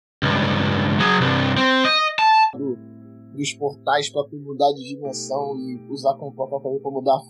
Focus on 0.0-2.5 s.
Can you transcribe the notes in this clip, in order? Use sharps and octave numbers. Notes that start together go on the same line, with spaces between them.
C#2 G2
F#3 G#4
C2 G2
C4
D#5
A5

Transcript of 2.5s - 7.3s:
do, dos portais pra tu mudar de dimensão e usar como portal também pra mudar a